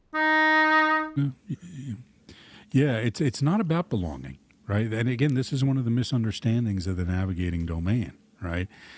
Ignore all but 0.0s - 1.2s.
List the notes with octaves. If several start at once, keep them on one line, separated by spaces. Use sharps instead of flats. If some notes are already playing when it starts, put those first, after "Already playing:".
D#4